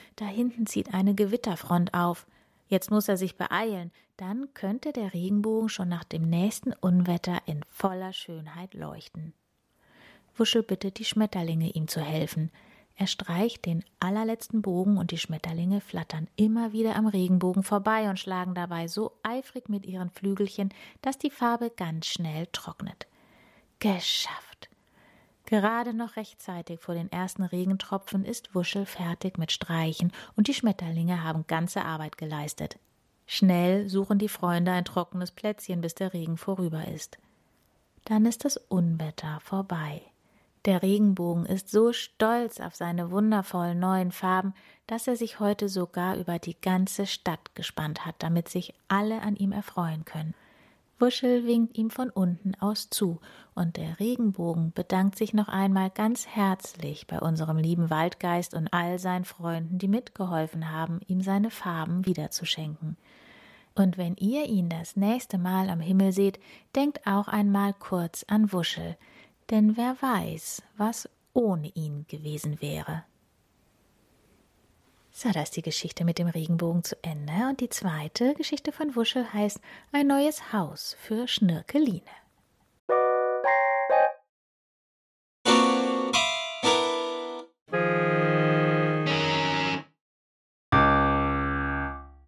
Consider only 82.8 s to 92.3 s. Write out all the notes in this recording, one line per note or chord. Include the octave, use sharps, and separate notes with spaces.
F#4 B4 D5 D#5 F#5 D6
C#5 G5 A#5 C6 A#6 C7
C5 C#5 D#5 G5 G#5
A#3 C4 D4 F4 F#4 B4
E5 F5 B5 C6 D6 D#6
B3 D4 E4 A#4
D#3 F3 G#4
C#4 A#4
C#2 D6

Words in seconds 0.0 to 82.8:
da hinten zieht eine Gewitterfront auf. Jetzt muss er sich beeilen, dann könnte der Regenbogen schon nach dem nächsten Unwetter in voller Schönheit leuchten. Wuschel bittet die Schmetterlinge, ihm zu helfen. Er streicht den allerletzten Bogen und die Schmetterlinge flattern immer wieder am Regenbogen vorbei und schlagen dabei so eifrig mit ihren Flügelchen, dass die Farbe ganz schnell trocknet. Geschafft! Gerade noch rechtzeitig vor den ersten Regentropfen ist Wuschel fertig mit Streichen und die Schmetterlinge haben ganze Arbeit geleistet. Schnell suchen die Freunde ein trockenes Plätzchen, bis der Regen vorüber ist. Dann ist das Unwetter vorbei. Der Regenbogen ist so stolz auf seine wundervollen neuen Farben, dass er sich heute sogar über die ganze Stadt gespannt hat, damit sich alle an ihm erfreuen können. Wuschel winkt ihm von unten aus zu, und der Regenbogen bedankt sich noch einmal ganz herzlich bei unserem lieben Waldgeist und all seinen Freunden, die mitgeholfen haben, ihm seine Farben wiederzuschenken. Und wenn ihr ihn das nächste Mal am Himmel seht, denkt auch einmal kurz an Wuschel, denn wer weiß, was ohne ihn gewesen wäre. So, da ist die Geschichte mit dem Regenbogen zu Ende. Und die zweite Geschichte von Wuschel heißt Ein neues Haus für Schnirkeline.